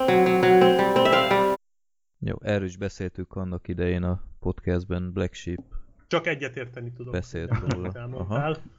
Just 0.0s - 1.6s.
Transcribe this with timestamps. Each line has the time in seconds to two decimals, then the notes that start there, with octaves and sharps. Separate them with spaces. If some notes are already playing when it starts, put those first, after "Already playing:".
Already playing: C4
0.08 F#3
0.26 F#3
0.43 F#3
0.61 C4
0.79 G3
0.96 C4
1.05 E5
1.12 C4 F5
1.31 G3